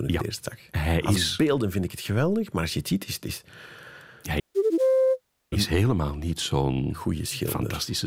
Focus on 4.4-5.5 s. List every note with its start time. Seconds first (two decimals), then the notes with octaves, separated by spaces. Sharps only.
4.55 G4
4.63 A4
4.71 E4
4.79 C5